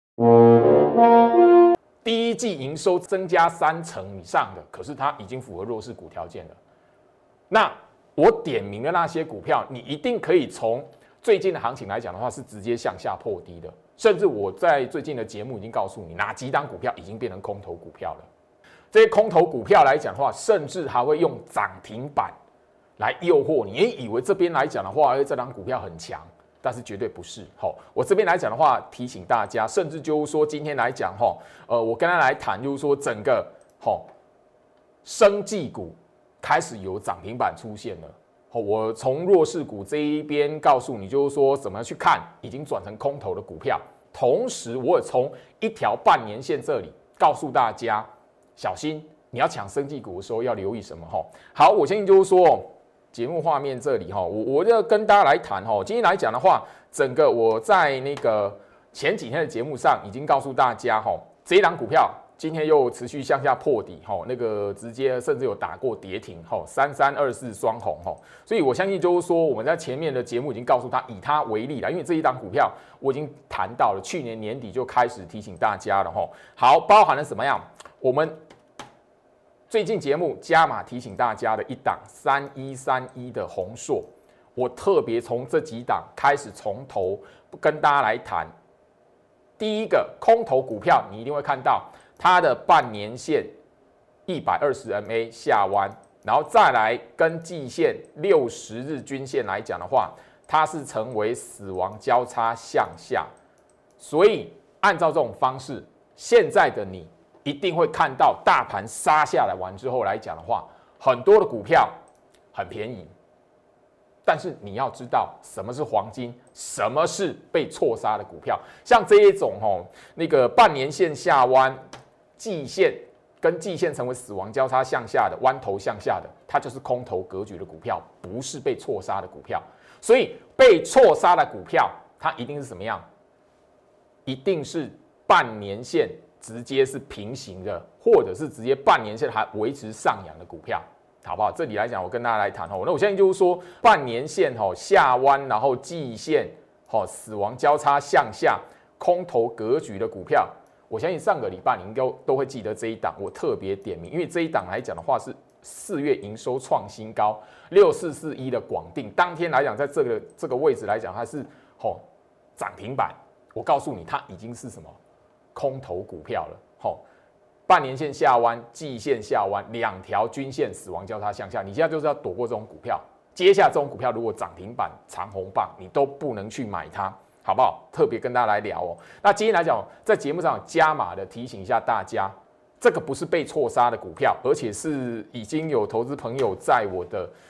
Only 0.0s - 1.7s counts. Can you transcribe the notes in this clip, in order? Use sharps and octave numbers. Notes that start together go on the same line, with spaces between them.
A#2
D2
A#3
F4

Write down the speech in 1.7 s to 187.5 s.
第一季营收增加三成以上的，可是它已经符合弱势股条件了。那我点名的那些股票，你一定可以从最近的行情来讲的话，是直接向下破低的。甚至我在最近的节目已经告诉你，哪几档股票已经变成空头股票了。这些空头股票来讲的话，甚至还会用涨停板来诱惑你。以为这边来讲的话，哎，这档股票很强，但是绝对不是。好，我这边来讲的话，提醒大家，甚至就是说，今天来讲哈，呃，我跟他来谈，就是说整个好生技股。开始有涨停板出现了，我从弱势股这一边告诉你，就是说怎么去看已经转成空头的股票。同时，我也从一条半年线这里告诉大家，小心你要抢生技股的时候要留意什么哈。好，我相信就是说，节目画面这里哈，我我要跟大家来谈哈。今天来讲的话，整个我在那个前几天的节目上已经告诉大家哈，这一档股票。今天又持续向下破底，吼，那个直接甚至有打过跌停，吼，三三二四双红，吼，所以我相信就是说，我们在前面的节目已经告诉他，以他为例了，因为这一档股票我已经谈到了，去年年底就开始提醒大家了，吼，好，包含了什么样？我们最近节目加码提醒大家的一档三一三一的红硕，我特别从这几档开始从头跟大家来谈，第一个空头股票，你一定会看到。它的半年线 一百二十 MA 下弯，然后再来跟季线六十日均线来讲的话，它是成为死亡交叉向下，所以按照这种方式，现在的你一定会看到大盘杀下来完之后来讲的话，很多的股票很便宜，但是你要知道什么是黄金，什么是被错杀的股票，像这一种哦，那个半年线下弯。季线跟季线成为死亡交叉向下的弯头向下的，它就是空头格局的股票，不是被错杀的股票。所以被错杀的股票，它一定是什么样？一定是半年线直接是平行的，或者是直接半年线还维持上扬的股票，好不好？这里来讲，我跟大家来谈哦。那我现在就是说，半年线哈下弯，然后季线哈死亡交叉向下，空头格局的股票。我相信上个礼拜你应该都会记得这一档，我特别点名，因为这一档来讲的话是四月营收创新高，六四四一的广定，当天来讲在这个这个位置来讲，它是吼涨停板。我告诉你，它已经是什么空头股票了。吼，半年线下弯，季线下弯，两条均线死亡交叉向下，你现在就是要躲过这种股票。接下这种股票如果涨停板长红棒，你都不能去买它。好不好？特别跟大家来聊哦。那今天来讲，在节目上加码的提醒一下大家，这个不是被错杀的股票，而且是已经有投资朋友在我的